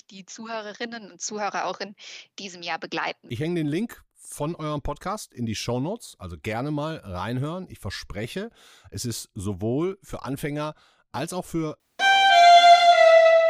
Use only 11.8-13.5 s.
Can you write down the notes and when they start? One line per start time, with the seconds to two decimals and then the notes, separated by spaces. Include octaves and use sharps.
12.00 G5
12.32 F5
12.95 E5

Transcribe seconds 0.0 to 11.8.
die Zuhörerinnen und Zuhörer auch in diesem Jahr begleiten. Ich hänge den Link von eurem Podcast in die Show Notes, also gerne mal reinhören. Ich verspreche, es ist sowohl für Anfänger als auch für